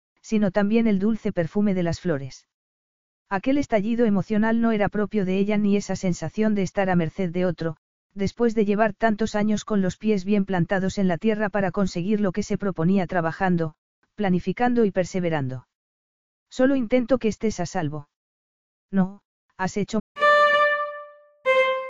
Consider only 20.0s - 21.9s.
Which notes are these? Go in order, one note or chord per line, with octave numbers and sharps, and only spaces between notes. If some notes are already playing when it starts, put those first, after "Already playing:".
D5
C5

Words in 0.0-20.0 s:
sino también el dulce perfume de las flores. Aquel estallido emocional no era propio de ella ni esa sensación de estar a merced de otro, después de llevar tantos años con los pies bien plantados en la tierra para conseguir lo que se proponía trabajando, planificando y perseverando. Solo intento que estés a salvo. No, has hecho